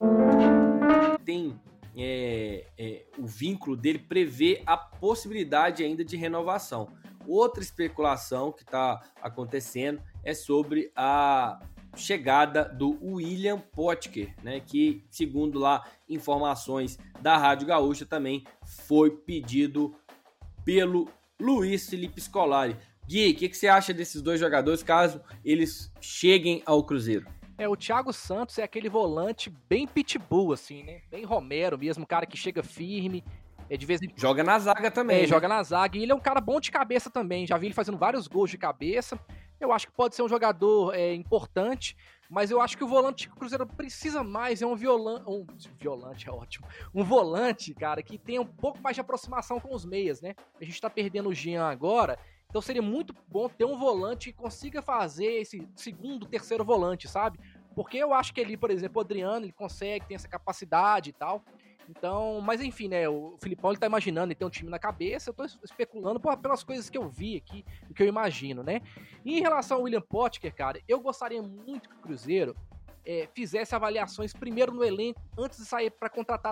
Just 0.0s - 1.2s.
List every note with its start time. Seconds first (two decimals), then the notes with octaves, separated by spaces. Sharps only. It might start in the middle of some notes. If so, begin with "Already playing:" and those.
Already playing: A#2 F3 A3 A#3
0.19 C4
0.27 C#4
0.43 D4
0.82 D4
0.89 D#4